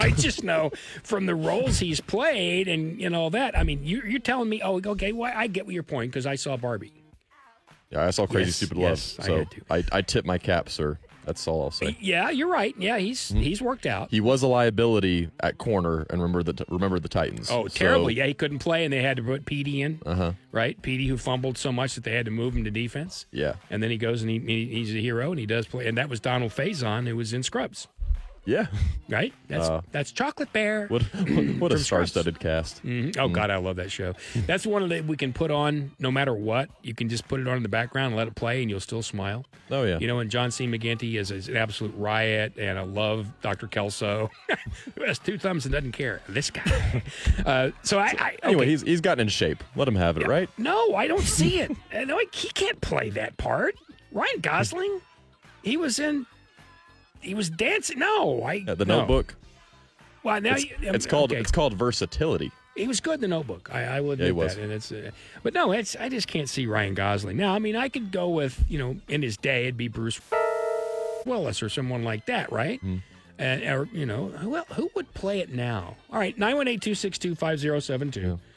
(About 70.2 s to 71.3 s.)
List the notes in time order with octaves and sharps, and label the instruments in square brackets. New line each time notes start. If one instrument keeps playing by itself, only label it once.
[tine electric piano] A4 A#4 D#5 E5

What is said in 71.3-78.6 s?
Willis or someone like that, right? Hmm. And or you know, who who would play it now? All right, nine one eight two six two five zero seven two.